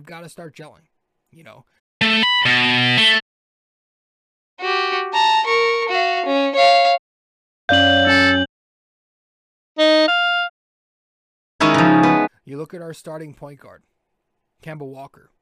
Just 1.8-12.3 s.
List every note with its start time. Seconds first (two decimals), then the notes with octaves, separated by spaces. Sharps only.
2.01 A3
2.23 B5
2.46 B2
2.97 A3
4.60 F#4 G4
5.13 A5 A#5
5.46 A#4 C#6
5.88 F#4 F5
6.26 C#4
6.56 C#5 F5
7.69 F#2 C#4 D5 F5 G6 F#7
8.07 C#4 A4 G#5
9.79 D#4
10.08 F5
11.60 D#3 G#3 C#4 D#4 E4 C#5
11.74 C#3 F3
12.03 B3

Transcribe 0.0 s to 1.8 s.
got to start gelling. You know,